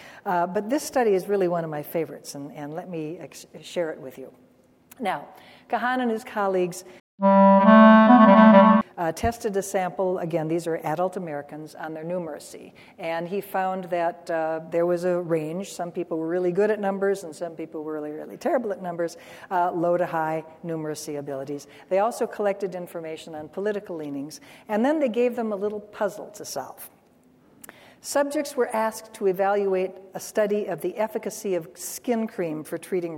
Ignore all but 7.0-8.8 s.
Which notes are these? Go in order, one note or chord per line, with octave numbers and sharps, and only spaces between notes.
G3
G3
A3
B3
A3
G3
A3
G3
A3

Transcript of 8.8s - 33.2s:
uh, tested a sample, again, these are adult Americans, on their numeracy. And he found that uh, there was a range. Some people were really good at numbers, and some people were really, really terrible at numbers, uh, low to high numeracy abilities. They also collected information on political leanings, and then they gave them a little puzzle to solve. Subjects were asked to evaluate a study of the efficacy of skin cream for treating